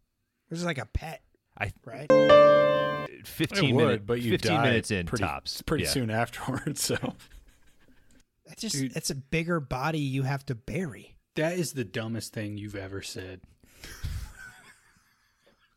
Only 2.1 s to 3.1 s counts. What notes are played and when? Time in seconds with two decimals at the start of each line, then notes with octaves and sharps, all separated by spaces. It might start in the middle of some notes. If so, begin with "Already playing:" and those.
Already playing: D3 A3 D4 C5
2.29 D5